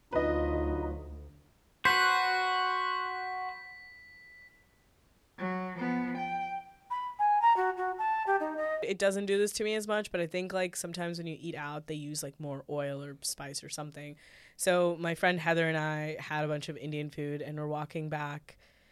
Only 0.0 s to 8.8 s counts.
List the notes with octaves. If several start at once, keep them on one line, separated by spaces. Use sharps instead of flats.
D2 F#3 D4 D#4 F4 B4 D#5
F#4 B4 C5 B6
F#3
F3 B3
G5
B5
G#5
A#5
F#4
F#4
A5
G4
D#4
D#5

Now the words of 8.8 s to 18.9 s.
It doesn't do this to me as much, but I think like sometimes when you eat out, they use like more oil or spice or something. So my friend Heather and I had a bunch of Indian food and we're walking back.